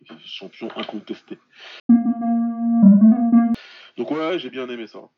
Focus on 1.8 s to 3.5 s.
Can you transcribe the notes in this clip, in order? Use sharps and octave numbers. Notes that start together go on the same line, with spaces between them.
A#3
A#3
A#3
G3
G#3
A3
B3
A#3
A#3